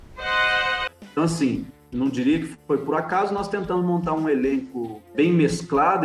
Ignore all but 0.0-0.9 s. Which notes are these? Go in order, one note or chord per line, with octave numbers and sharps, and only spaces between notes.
C5 D#5 F#5